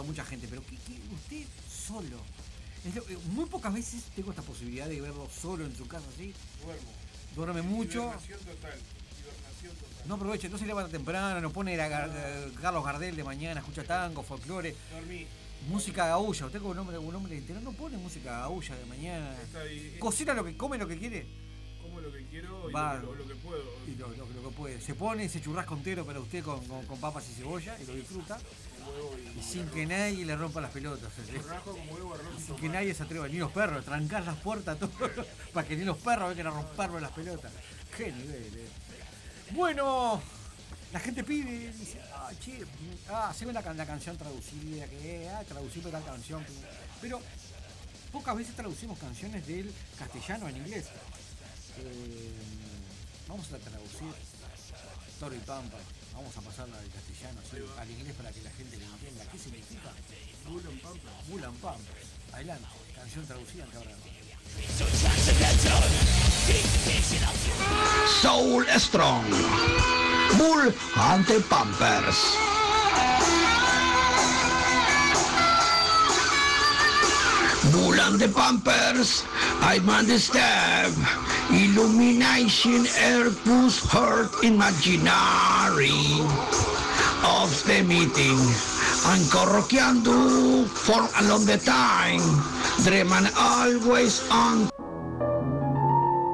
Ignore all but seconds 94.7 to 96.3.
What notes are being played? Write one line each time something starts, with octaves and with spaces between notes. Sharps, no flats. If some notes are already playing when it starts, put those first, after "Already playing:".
Already playing: C#5
E2
B2
E2 D5
C#3
C#3 G#5
A5
F3
A#5
F3 A5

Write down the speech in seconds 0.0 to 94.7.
de mucha gente, pero ¿qué, qué- usted solo. Eh, muy pocas veces tengo esta posibilidad de verlo solo en su casa así. Duermo. Duerme mucho. Total. No aprovecha, no se levanta temprano, no pone a Gar- eh, Carlos Gardel de mañana, escucha tango, folclore, Dormí. música gaulla. Usted como un hombre, un hombre entero no pone música gaulla de mañana. Está ahí. Cocina lo que come, lo que quiere. Como lo que quiero y Va. lo, lo- lo que puedo. Y lo, que puede. Se pone ese churrasco entero para usted con, con- con papas y cebolla y lo disfruta. Y, Y sin que nadie le rompa las pelotas. ¿sí? Churrasco con huevo, arroz y Sin que nadie se atreva, ni los perros, trancar las puertas todo, para que ni los perros vengan a romperme las pelotas. Qué nivel, eh. Bueno, la gente pide, dice, ah, che, ah, ve la, can- la canción traducida, que ah, traducir tal canción. Pero pocas veces traducimos canciones del castellano en inglés. Eh, vamos a traducir Story Pampa. Vamos a pasarla al castellano, sí, al inglés para que la gente lo entienda. ¿Qué significa? Mulan Pampa. Mulan Pampa. Adelante, canción traducida cabrón. Soul Strong. Bull ante Pampers. Bull and the Pampers, I understand. Illumination, air push hurt imaginary of the meeting. I'm corroqueando for a long time. Dream and always on